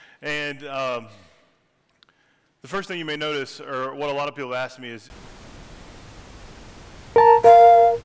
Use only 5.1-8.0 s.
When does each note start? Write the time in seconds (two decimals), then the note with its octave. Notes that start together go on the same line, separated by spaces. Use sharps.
7.16 A#4 A5 A#5
7.44 A#4 F5